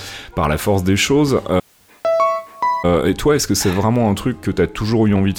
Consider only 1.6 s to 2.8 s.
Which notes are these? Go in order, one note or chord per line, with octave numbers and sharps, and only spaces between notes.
E5
C#6
B5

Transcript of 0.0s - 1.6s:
par la force des choses.